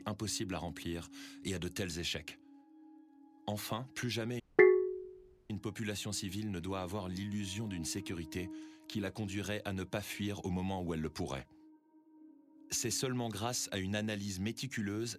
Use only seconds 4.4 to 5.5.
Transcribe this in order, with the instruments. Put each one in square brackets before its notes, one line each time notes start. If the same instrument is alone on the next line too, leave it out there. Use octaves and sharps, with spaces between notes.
[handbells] F#4 G#4 A6 B6 C7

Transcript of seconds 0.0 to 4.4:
impossibles à remplir et à de tels échecs. Enfin, plus jamais